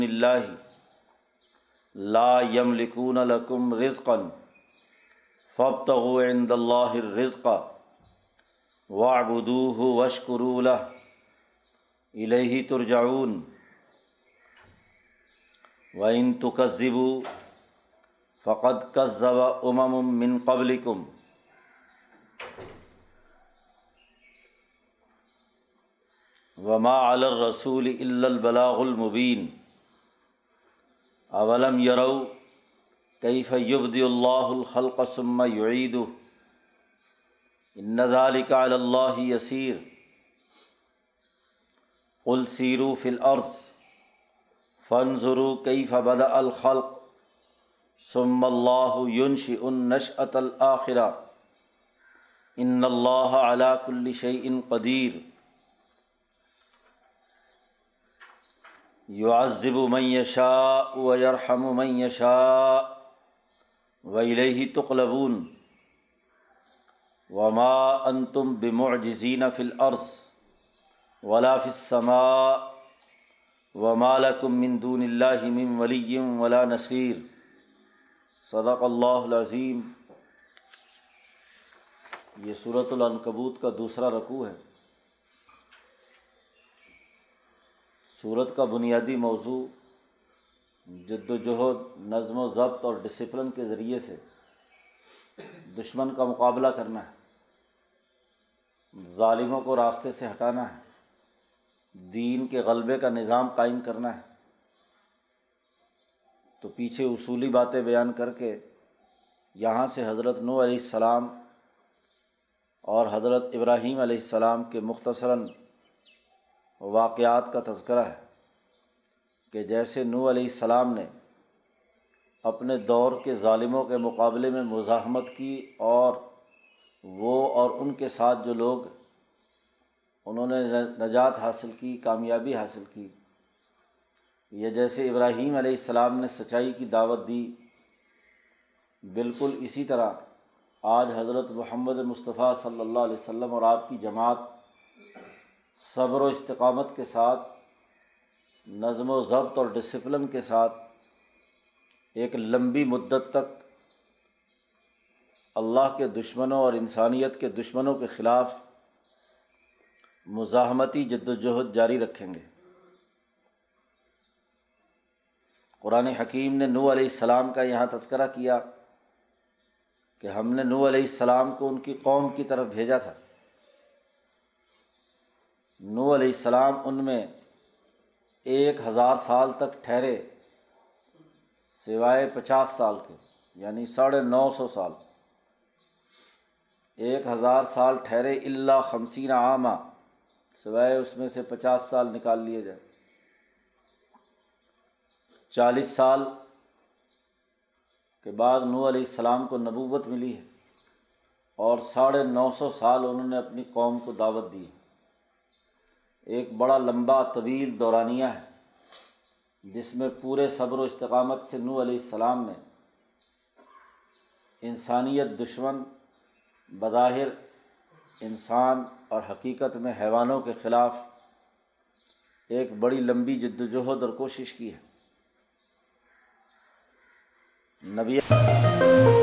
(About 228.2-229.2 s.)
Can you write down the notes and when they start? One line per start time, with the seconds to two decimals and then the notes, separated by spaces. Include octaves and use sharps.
228.30 A#2 D#5
228.47 A#2 F5
228.64 F3 D#5
228.81 C4 C5
228.97 A#2
229.06 A#4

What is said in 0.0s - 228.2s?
الله لا يملكون لكم رزقا فابتغوا عند الله الرزق واعبدوه واشكروا له. اليه ترجعون. وان تكذبوا فقد كذب امم من قبلكم. وما علی الرسول الا البلاغ المبین اولم یرو کیف یبدی اللہ الخلق ثم یعیدہ ان ذلك علی اللہ یسیر قل سیروا فی الارض فانظروا کیف بدأ الخلق ثم اللہ ينشئ النشأة الآخرہ ان اللہ علی کل شیء قدیر یعذب من یشاء و یرحم من یشاء و الیہ تقلبون وما انتم بمعجزین فی الارض ولا فی السماء وما لکم من دون اللہ من ولی ولا نصیر صدق اللہ العظیم یہ صورت العنکبوت کا دوسرا رقوع ہے صورت کا بنیادی موضوع جد و جہد، نظم و ضبط اور ڈسپلن کے ذریعے سے دشمن کا مقابلہ کرنا ہے۔ ظالموں کو راستے سے ہٹانا ہے۔ دین کے غلبے کا نظام قائم کرنا ہے۔ تو پیچھے اصولی باتیں بیان کر کے یہاں سے حضرت نو علیہ السلام اور حضرت ابراہیم علیہ السلام کے مختصراً واقعات کا تذکرہ ہے کہ جیسے نو علیہ السلام نے اپنے دور کے ظالموں کے مقابلے میں مزاحمت کی اور وہ اور ان کے ساتھ جو لوگ انہوں نے نجات حاصل کی، کامیابی حاصل کی یہ جیسے ابراہیم علیہ السلام نے سچائی کی دعوت دی، بالکل اسی طرح آج حضرت محمد مصطفیٰ صلی اللہ علیہ وسلم اور آپ کی جماعت صبر و استقامت کے ساتھ، نظم و ضبط اور ڈسپلن کے ساتھ ایک لمبی مدت تک اللہ کے دشمنوں اور انسانیت کے دشمنوں کے خلاف مزاحمتی جد وجہد جاری رکھیں گے۔ قرآن حکیم نے نو علیہ السلام کا یہاں تذکرہ کیا کہ ہم نے نو علیہ السلام کو ان کی قوم کی طرف بھیجا تھا۔ نو علیہ السلام ان میں ایک ہزار سال تک ٹھہرے، سوائے پچاس سال کے یعنی ساڑھے نو سو سال۔ ایک ہزار سال ٹھہرے اللہ خمسین عامہ سوائے اس میں سے پچاس سال نکال لیے جائے چالیس سال کے بعد نو علیہ السلام کو نبوت ملی ہے اور ساڑھے نو سو سال انہوں نے اپنی قوم کو دعوت دی ہے۔ ایک بڑا لمبا طویل دورانیہ ہے، جس میں پورے صبر و استقامت سے نو علیہ السلام نے انسانیت دشمن، بظاہر انسان اور حقیقت میں حیوانوں کے خلاف ایک بڑی لمبی جد وجہد اور کوشش کی ہے۔ نبی